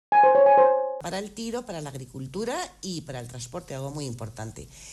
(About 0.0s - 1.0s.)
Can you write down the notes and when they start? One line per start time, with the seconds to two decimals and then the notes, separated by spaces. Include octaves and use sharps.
0.12 G#5
0.23 C5
0.35 C#5
0.46 G#5
0.58 C5